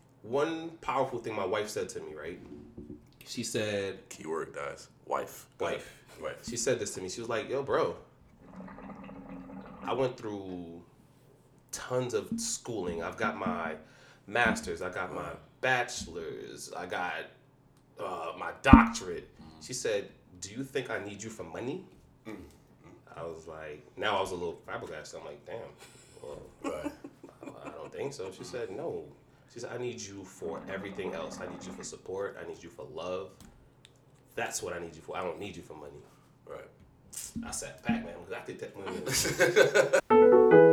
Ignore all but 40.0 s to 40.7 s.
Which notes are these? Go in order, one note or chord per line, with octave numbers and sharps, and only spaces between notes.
B3 A4
B4
F#4 A4
E3 G#4 B4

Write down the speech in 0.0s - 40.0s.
one powerful thing my wife said to me, right? She said, Keyword guys. Wife. Wife. ahead. Wife. She said this to me. She was like, "Yo, bro, I went through tons of schooling. I've got my master's. I got my bachelor's. I got uh, my doctorate." She said, "Do you think I need you for money?" I was like, now I was a little flabbergasted. I'm like, damn. Well, Right. I don't think so. She said, no. She said, I need you for everything else. I need you for support. I need you for love. That's what I need you for. I don't need you for money. Right. I sat back, man, because I think that money.